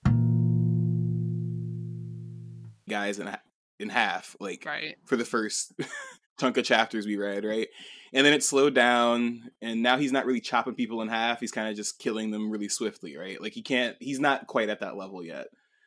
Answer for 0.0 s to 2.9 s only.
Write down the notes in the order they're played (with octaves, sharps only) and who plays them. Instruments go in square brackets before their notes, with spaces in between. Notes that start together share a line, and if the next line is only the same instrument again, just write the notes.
[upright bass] A#2 E3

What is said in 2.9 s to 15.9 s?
guys in in half, like right for the first chunk of chapters we read, right? And then it slowed down, and now he's not really chopping people in half. He's kind of just killing them really swiftly, right? Like he can't, he's not quite at that level yet.